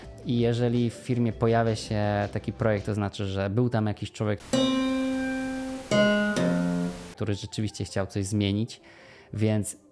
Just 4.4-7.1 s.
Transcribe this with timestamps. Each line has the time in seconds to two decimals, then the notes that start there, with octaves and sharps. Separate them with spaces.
4.53 C4
5.91 G#3
6.36 F2